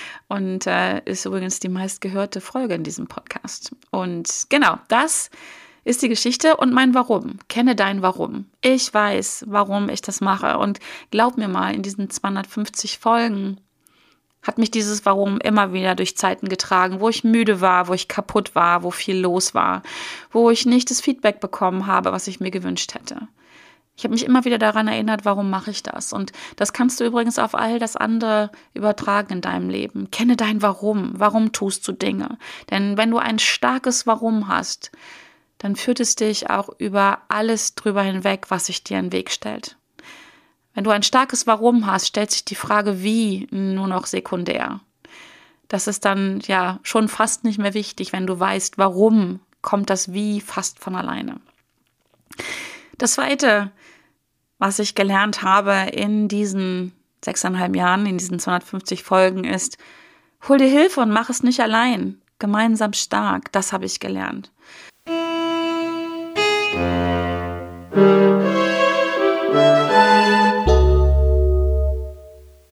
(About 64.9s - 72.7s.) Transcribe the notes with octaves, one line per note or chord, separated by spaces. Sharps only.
E4
G#4
F2
D#3 G3 G#4
E4 C5 C#5
E4 G4
D3 E5
G#3 G#4 B4 A5
C#2 F#4 A4 D#5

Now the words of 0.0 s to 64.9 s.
und äh, ist übrigens die meistgehörte Folge in diesem Podcast. Und genau, das ist die Geschichte und mein Warum. Kenne dein Warum. Ich weiß, warum ich das mache und glaub mir mal, in diesen 250 Folgen hat mich dieses Warum immer wieder durch Zeiten getragen, wo ich müde war, wo ich kaputt war, wo viel los war, wo ich nicht das Feedback bekommen habe, was ich mir gewünscht hätte. Ich habe mich immer wieder daran erinnert, warum mache ich das? Und das kannst du übrigens auf all das andere übertragen in deinem Leben. Kenne dein Warum. Warum tust du Dinge? Denn wenn du ein starkes Warum hast, dann führt es dich auch über alles drüber hinweg, was sich dir in den Weg stellt. Wenn du ein starkes Warum hast, stellt sich die Frage wie nur noch sekundär. Das ist dann ja schon fast nicht mehr wichtig, wenn du weißt, warum kommt das wie fast von alleine. Das zweite, was ich gelernt habe in diesen sechseinhalb Jahren, in diesen 250 Folgen, ist, hol dir Hilfe und mach es nicht allein. Gemeinsam stark. Das habe ich gelernt.